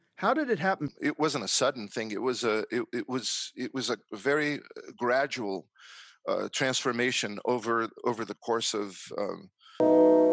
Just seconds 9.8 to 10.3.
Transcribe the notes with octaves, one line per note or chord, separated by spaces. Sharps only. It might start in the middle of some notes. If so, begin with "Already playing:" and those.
Already playing: B2 F#3 A3 D#4